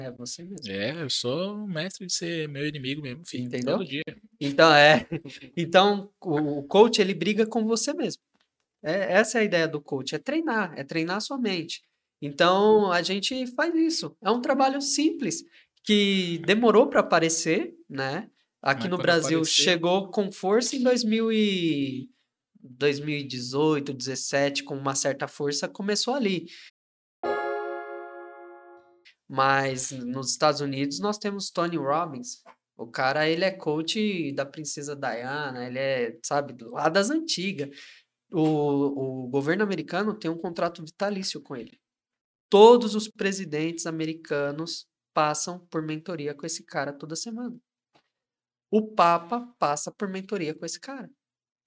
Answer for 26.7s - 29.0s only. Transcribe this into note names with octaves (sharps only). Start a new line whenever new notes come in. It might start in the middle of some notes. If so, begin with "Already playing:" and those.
F4 G#4 C#5